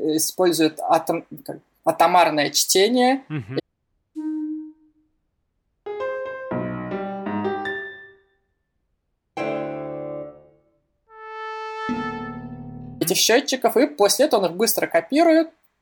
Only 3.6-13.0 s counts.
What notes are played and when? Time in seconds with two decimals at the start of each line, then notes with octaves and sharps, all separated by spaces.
4.16 D#4
5.86 G#4
6.00 C5
6.26 C5
6.51 B1
6.91 G3
7.26 G#2
7.44 G4
7.65 A6
9.37 D2 D3 E4 C5 G5
11.09 A4
11.89 D1 A#3 B3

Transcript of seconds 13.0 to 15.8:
этих счетчиков, и после этого он их быстро копирует,